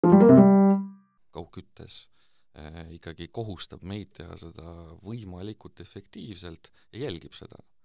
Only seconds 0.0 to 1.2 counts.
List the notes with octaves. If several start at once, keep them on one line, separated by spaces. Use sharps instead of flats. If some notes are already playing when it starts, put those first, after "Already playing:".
F3
G3
A#3
C3
G3